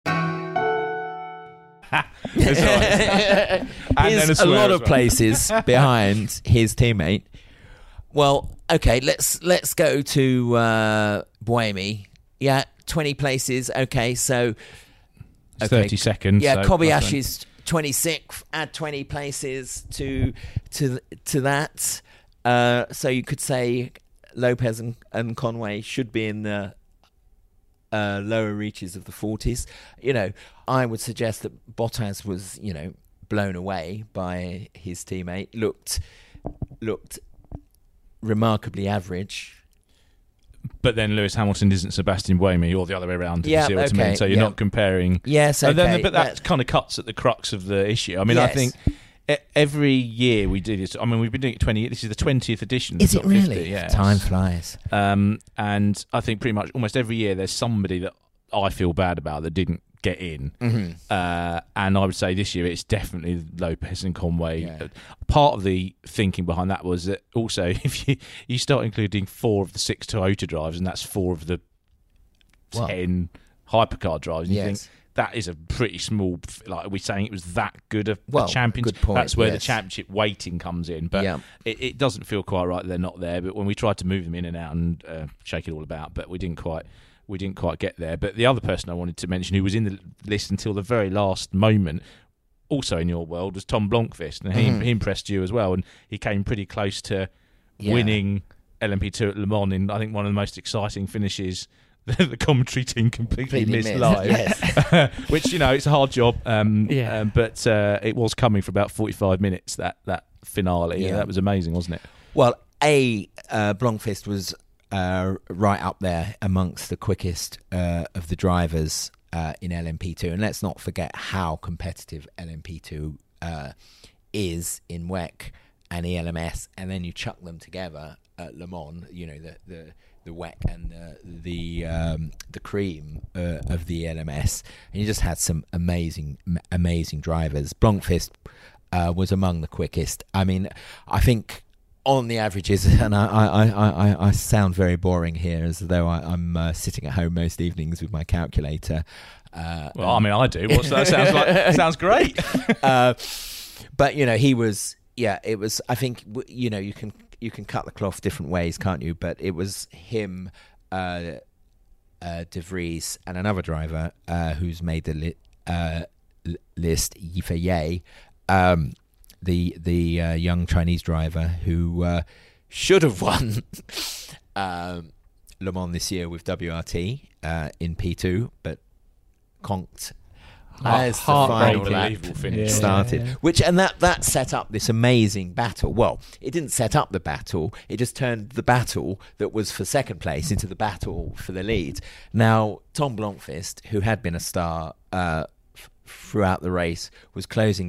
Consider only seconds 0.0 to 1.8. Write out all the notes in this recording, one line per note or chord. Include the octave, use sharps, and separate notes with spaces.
E3 F#4 G5
A4 F#5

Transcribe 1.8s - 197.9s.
It's all right. And then a a, lot as of well. places behind his teammate. Well, okay, let's let's go to uh, Buemi. Yeah, twenty places. Okay, so okay. 30 seconds, Yeah, so Kobayashi's twenty sixth. Add twenty places to to to that. Uh, so you could say Lopez and, and Conway should be in the uh, lower reaches of the 40s. You know, I would suggest that Bottas was, you know, blown away by his teammate. Looked looked remarkably average. But then Lewis Hamilton isn't Sebastian Buemi, or the other way around. if Yeah, you see what I okay, mean? So you're yeah. not comparing. Yes, And then- okay, but that kind of cuts at the crux of the issue. I mean, I think every year we do this. I mean, we've been doing it 20. This is the 20th edition. Is it Top 50, really? yes. Time flies. Um, and I think pretty much almost every year there's somebody that I feel bad about that didn't get in. Mhm. Uh, and I would say this year it's definitely Lopez and Conway. Yeah. Uh, Part of the thinking behind that was that also if you you start including four of the six Toyota drives, and that's four of the ten hypercar drives, and you think that is a pretty small. Like, we're we saying it was that good of Well, a championship? point, That's where the championship weighting comes in, but Yeah. it, it doesn't feel quite right that they're not there. But when we tried to move them in and out and uh, shake it all about, but we didn't quite. We didn't quite get there. But the other person I wanted to mention, who was in the list until the very last moment, also in your world, was Tom Blomqvist, and he, Mm. he impressed you as well. And he came pretty close to Yeah. winning LMP2 at Le Mans in I think one of the most exciting finishes. the commentary team completely, Completely missed missed, live, yes. which you know it's a hard job. Um, Yeah. um, but uh, it was coming for about forty-five minutes. That that finale, Yeah. that was amazing, wasn't it? Well, A, uh, Blomqvist was uh, right up there amongst the quickest uh, of the drivers uh, in LMP2. And let's not forget how competitive LMP2 uh, is in WEC and ELMS. And then you chuck them together at Le Mans, you know, the, the, the WEC and the, the, um, the cream uh, of the LMS. And you just had some amazing, amazing drivers. Blomqvist uh, was among the quickest. I mean, I think on the averages, and I, I, I, I, I sound very boring here, as though I, I'm uh, sitting at home most evenings with my calculator. Uh, Well, I mean, I do. What's that? Sounds like sounds great. uh, but you know, he was. Yeah, it was. I think you know you can you can cut the cloth different ways, can't you? But it was him, uh, uh, De Vries, and another driver uh, who's made the li- uh, l- list, Yifei Ye, um, the the uh, young Chinese driver who uh, should have won um, Le Mans this year with WRT uh, in P2, but conked as the final lap finish. started. Yeah. Which and that that set up this amazing battle. Well, it didn't set up the battle; it just turned the battle that was for second place into the battle for the lead. Now, Tom Blomqvist, who had been a star uh, f- throughout the race, was closing